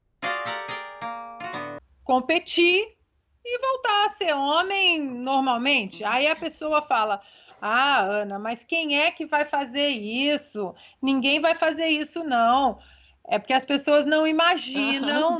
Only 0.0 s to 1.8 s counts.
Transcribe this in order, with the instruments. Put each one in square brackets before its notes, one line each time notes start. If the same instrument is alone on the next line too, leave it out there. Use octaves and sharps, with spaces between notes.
[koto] F4 F#4 G#4 D5 D#5 F5
G4 A4 A#4 F#5
G#4 A#4 D5 G5
A#3
F4 F#4
A2 D3 B3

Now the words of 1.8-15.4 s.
competir e voltar a ser homem normalmente. Aí a pessoa fala: Ah, Ana, mas quem é que vai fazer isso? Ninguém vai fazer isso, não. É porque as pessoas não imaginam, uhum.